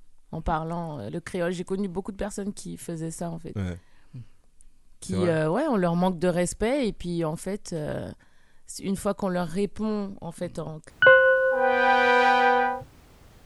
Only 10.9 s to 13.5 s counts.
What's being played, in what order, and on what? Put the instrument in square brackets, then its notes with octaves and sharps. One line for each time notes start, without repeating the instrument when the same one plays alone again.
[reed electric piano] C5 F#6
[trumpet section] B3 B4 G5